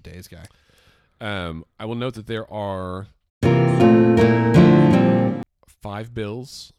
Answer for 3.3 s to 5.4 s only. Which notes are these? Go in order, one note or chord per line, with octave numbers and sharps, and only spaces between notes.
C3 E3 A#3 F4 A#4
A#2 A3 C4 F4
A#2 A3 E4 A#4
D3 F3 A3 E4
A#2 G3 C4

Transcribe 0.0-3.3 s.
Days guy. Um, I will note that there are